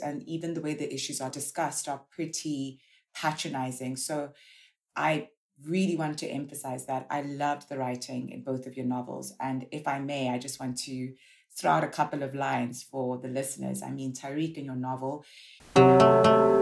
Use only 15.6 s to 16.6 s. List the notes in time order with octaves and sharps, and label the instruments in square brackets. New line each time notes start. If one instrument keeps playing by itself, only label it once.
[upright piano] C3 [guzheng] F#3
[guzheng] A3
A3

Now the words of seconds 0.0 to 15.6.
And even the way the issues are discussed are pretty patronizing. So I really want to emphasize that I loved the writing in both of your novels. And if I may, I just want to throw out a couple of lines for the listeners. I mean, Tyriek, in your novel,